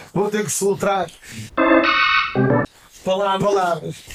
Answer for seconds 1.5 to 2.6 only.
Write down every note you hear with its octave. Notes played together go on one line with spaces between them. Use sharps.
C#4 D#4 E4 C5 A5
C#6 D#6 E6 F#6 A#6
C3 G#3 G4
B2 D3 B3 D4 A4